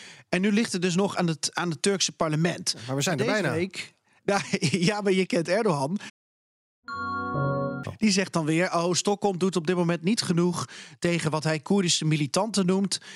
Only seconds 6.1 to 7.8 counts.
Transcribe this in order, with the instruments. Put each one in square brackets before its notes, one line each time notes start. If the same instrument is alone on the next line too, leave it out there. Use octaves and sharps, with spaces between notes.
[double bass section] F#2 B3 [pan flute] C#6 [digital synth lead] F6
[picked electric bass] C#3